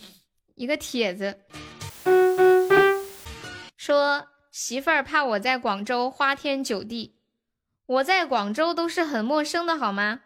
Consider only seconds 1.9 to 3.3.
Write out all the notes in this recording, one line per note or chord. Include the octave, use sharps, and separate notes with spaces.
F#4
F#4
G4